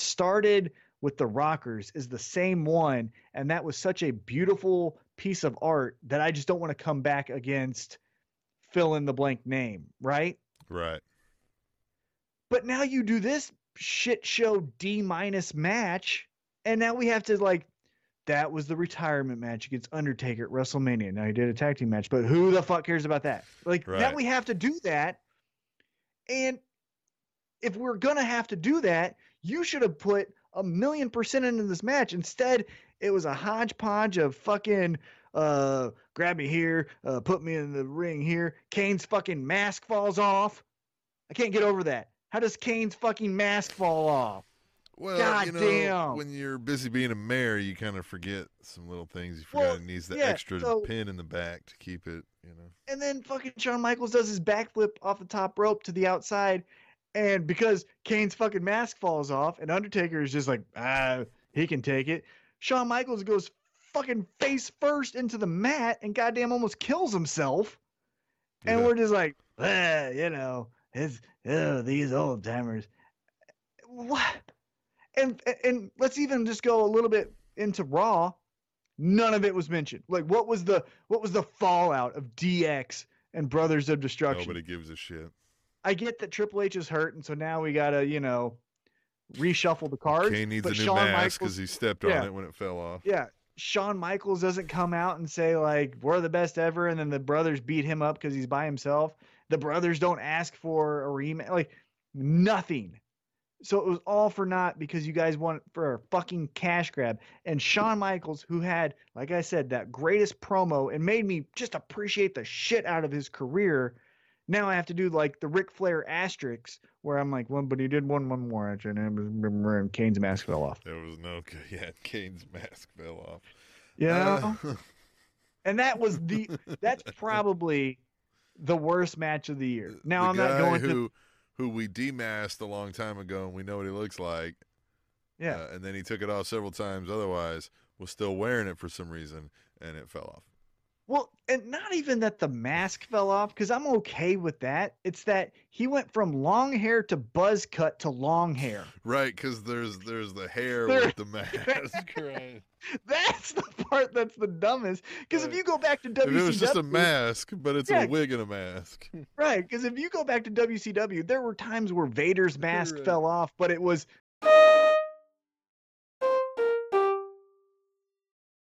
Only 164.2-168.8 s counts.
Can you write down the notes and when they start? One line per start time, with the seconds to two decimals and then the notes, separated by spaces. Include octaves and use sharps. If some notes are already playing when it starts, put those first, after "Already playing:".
164.45 D#5
166.22 C5
166.58 A#4
166.93 G4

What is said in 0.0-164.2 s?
started with the Rockers is the same one, and that was such a beautiful piece of art that I just don't want to come back against fill in the blank name, right? Right. But now you do this shit show D minus match, and now we have to like that was the retirement match against Undertaker at WrestleMania. Now he did a tag team match, but who the fuck cares about that? Like Right. we have to do that. And if we're gonna have to do that, you should have put a million percent into this match. Instead, it was a hodgepodge of fucking uh grab me here, uh put me in the ring here. Kane's fucking mask falls off. I can't get over that. How does Kane's fucking mask fall off? Well, God you know, damn. when you're busy being a mayor, you kind of forget some little things. You Well, forgot it needs the yeah, extra so- pin in the back to keep it, you know. And then fucking Shawn Michaels does his backflip off the top rope to the outside. And because Kane's fucking mask falls off and Undertaker is just like, ah, he can take it. Shawn Michaels goes fucking face first into the mat and goddamn almost kills himself. And Yeah. we're just like, ah, you know, it's oh, these old timers. What? And and let's even just go a little bit into Raw. None of it was mentioned. Like, what was the what was the fallout of DX and Brothers of Destruction? Nobody gives a shit. I get that Triple H is hurt, and so now we gotta, you know, reshuffle the cards. Kane needs but a new Shawn mask Michaels- because he stepped Yeah. on it when it fell off. yeah, Shawn Michaels doesn't come out and say like we're the best ever, and then the brothers beat him up because he's by himself. The brothers don't ask for a rematch, like nothing. So it was all for naught because you guys want for a fucking cash grab. And Shawn Michaels, who had, like I said, that greatest promo and made me just appreciate the shit out of his career. Now I have to do like the Ric Flair asterisks where I'm like, well, but he did one one more and and Kane's mask fell off. There was no, yeah, Kane's mask fell off. You know? Uh, And that was the that's probably the worst match of the year. Now the I'm not going who, to who we demasked a long time ago, and we know what he looks like. yeah. uh, and then he took it off several times. Otherwise, was still wearing it for some reason, and it fell off. well, and not even that the mask fell off because I'm okay with that. It's that he went from long hair to buzz cut to long hair. Right, because there's there's the hair There- with the mask. right. That's the part that's the dumbest. Because if you go back to WCW, it was just a mask, but it's Yeah. a wig and a mask. right? Because if you go back to WCW, there were times where Vader's mask Right. fell off, but it was